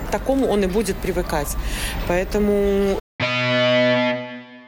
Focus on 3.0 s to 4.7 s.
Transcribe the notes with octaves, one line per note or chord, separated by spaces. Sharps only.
B2 D#5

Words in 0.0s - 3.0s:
К такому он и будет привыкать. Поэтому